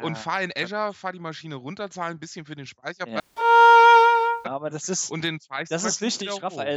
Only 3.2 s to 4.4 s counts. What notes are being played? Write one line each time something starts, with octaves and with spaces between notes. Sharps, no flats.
A#4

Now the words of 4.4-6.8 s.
Ja, aber das ist, und den das ist wichtig, Raphael.